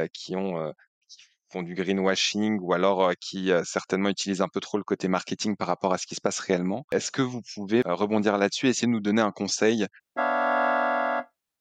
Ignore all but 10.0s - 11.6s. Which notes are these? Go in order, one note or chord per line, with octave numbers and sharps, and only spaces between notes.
B3 D4 C#5 E5 F5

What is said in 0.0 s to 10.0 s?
qui ont font du greenwashing ou alors qui certainement utilisent un peu trop le côté marketing par rapport à ce qui se passe réellement. Est-ce que vous pouvez rebondir là-dessus et essayer de nous donner un conseil